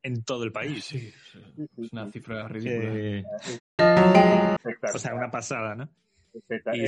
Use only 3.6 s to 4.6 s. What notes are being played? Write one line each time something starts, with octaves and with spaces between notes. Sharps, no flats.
F3 D#5
F#3
G#3 G5
G#3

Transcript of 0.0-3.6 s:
en todo el país. Sí, es una cifra ridícula. Eh,